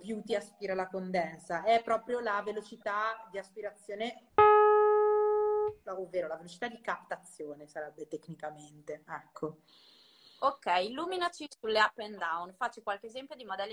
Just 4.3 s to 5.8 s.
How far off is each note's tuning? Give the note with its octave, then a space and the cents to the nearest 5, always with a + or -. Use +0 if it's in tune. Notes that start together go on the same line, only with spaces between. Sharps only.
G#4 +25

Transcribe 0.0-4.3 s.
più ti aspira la condensa, è proprio la velocità di aspirazione,